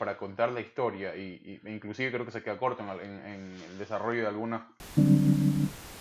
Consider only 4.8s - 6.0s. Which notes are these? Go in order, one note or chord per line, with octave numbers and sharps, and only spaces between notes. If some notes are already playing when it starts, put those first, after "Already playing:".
D3 F#3 G3 C4 D4